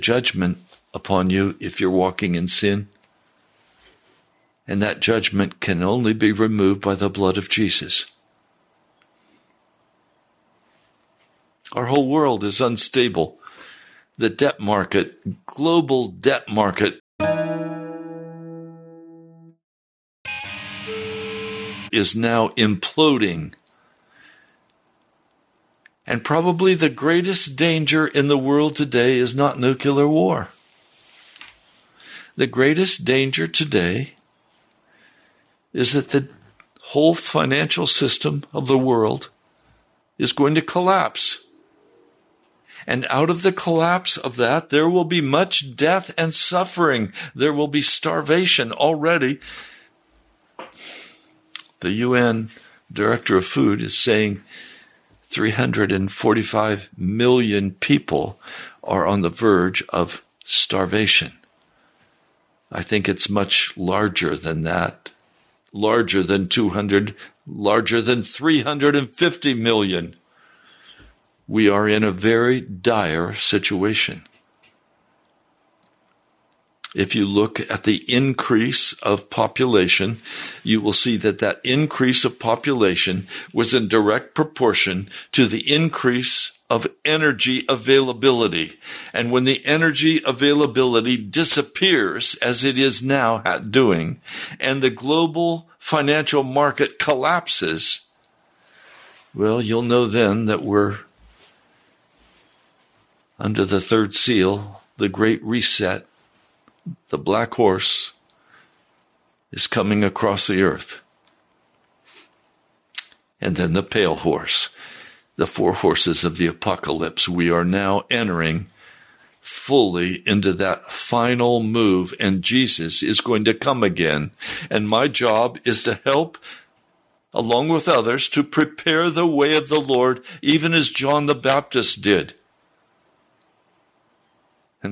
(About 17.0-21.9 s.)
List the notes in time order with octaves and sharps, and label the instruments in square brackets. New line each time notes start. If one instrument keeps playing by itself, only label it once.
[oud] E3 D#4
[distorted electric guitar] C5 G#5
G2 G#3
[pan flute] A4